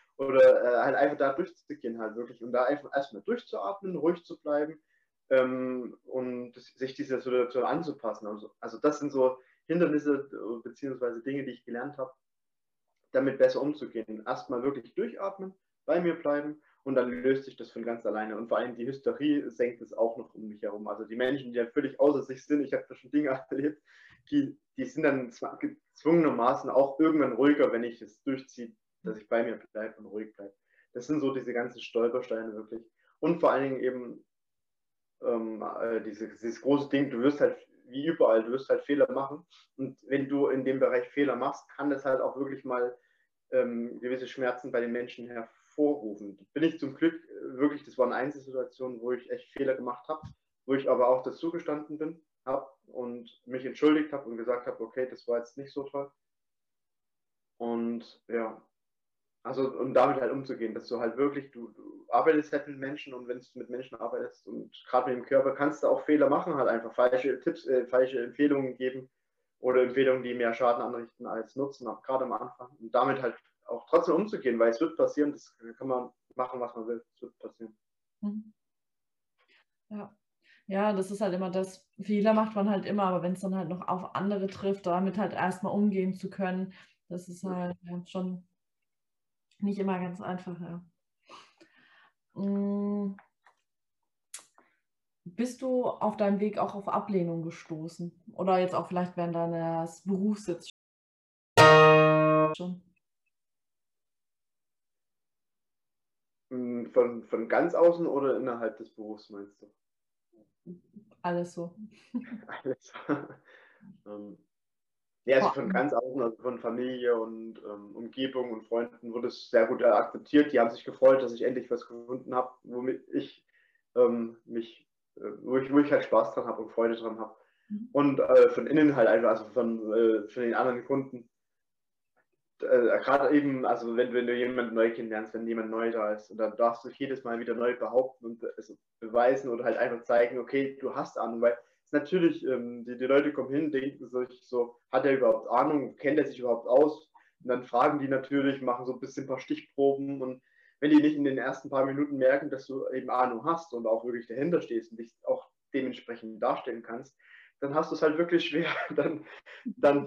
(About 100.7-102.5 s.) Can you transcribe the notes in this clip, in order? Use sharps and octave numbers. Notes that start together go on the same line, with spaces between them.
D#3 D#4 A#4